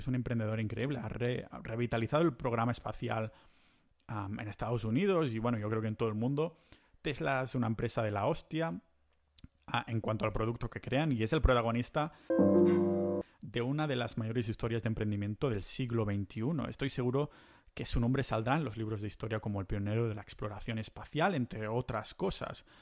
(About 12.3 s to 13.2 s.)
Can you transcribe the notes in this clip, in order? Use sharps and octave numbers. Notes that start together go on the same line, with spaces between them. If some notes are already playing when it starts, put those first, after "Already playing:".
Already playing: E4 C5
G2
F3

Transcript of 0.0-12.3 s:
Es un emprendedor increíble. Ha, revitalizado el programa espacial en Estados Unidos y bueno, yo creo que en todo el mundo. Tesla es una empresa de la hostia en cuanto al producto que crean y es el protagonista